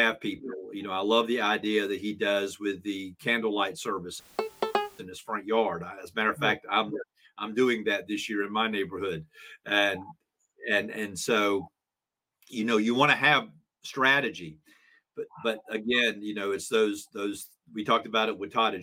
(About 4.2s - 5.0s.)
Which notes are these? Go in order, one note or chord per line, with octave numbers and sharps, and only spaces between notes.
A4
A4
G#4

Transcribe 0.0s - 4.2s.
have people you know i love the idea that he does with the candlelight service